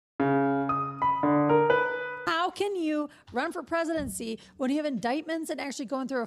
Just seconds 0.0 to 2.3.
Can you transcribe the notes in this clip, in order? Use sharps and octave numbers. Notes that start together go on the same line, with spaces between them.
C#3
D#6
B5
D3
A#4
B4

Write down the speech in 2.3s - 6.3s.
How can you run for presidency when you have indictments and actually going through a